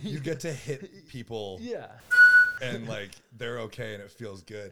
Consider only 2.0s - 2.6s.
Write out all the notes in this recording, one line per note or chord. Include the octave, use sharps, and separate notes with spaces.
F#6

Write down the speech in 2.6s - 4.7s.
and like they're okay and it feels good.